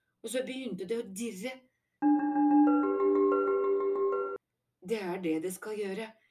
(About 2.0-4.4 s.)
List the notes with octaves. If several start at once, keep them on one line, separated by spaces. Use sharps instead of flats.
D4
D4
D4
D4
B4
G4
G4
G4
B4
G4
G4
G4
G4
B4